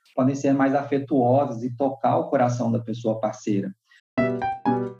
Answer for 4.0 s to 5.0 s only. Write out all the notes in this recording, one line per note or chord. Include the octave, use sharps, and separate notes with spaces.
B2 G3 E5
G5
B2 G3 G#5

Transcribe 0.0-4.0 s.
podem ser mais afetuosas e tocar o coração da pessoa parceira.